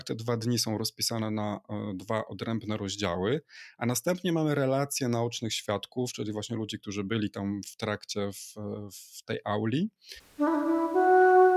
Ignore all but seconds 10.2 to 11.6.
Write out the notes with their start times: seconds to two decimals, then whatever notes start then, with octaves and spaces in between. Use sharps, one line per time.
10.39 D4
10.47 E4
10.55 D4
10.66 E4
10.94 F#4